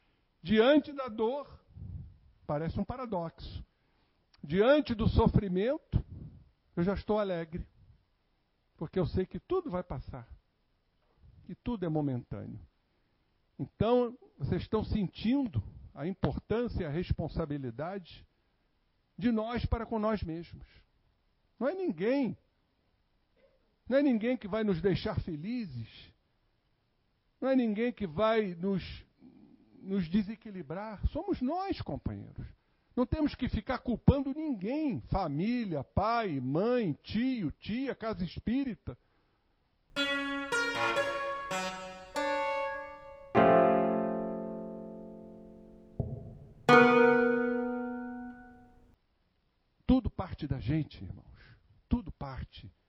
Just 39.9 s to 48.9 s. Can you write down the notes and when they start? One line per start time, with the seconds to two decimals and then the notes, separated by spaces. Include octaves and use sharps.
39.96 C#4
40.52 A#4
40.75 A2
40.96 C#5
41.51 F#3
42.16 D4 C#5
43.35 F3 A3 C#4 F4 G4
46.69 B3 A#4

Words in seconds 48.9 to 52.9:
Tudo parte da gente, irmãos. Tudo parte.